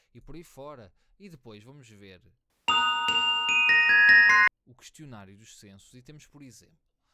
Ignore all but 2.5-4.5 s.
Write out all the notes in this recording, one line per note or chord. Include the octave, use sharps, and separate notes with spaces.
A#5 D#6 F#6 F7
F7
D#7
A#6
G#6
A#6
C6 F#6 C7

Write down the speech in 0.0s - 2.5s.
e por aí fora. E depois vamos ver